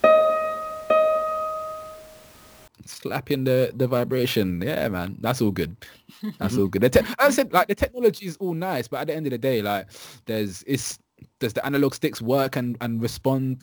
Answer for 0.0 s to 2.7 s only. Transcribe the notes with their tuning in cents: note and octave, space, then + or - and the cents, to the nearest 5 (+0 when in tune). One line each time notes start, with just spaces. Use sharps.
D#5 +15
D#5 +15